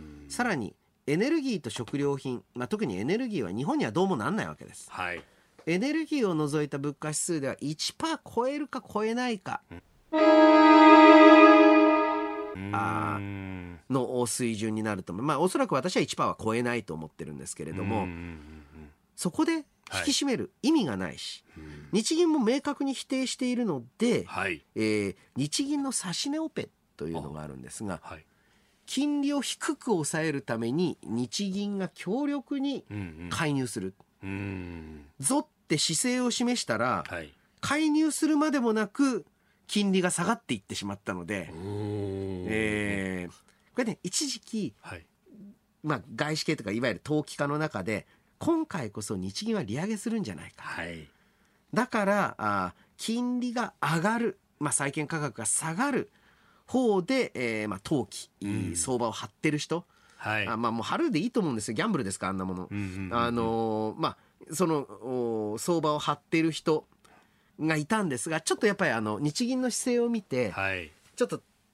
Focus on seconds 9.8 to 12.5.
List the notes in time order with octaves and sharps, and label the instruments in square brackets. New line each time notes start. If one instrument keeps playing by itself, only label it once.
[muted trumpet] D#4 [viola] E4 G#4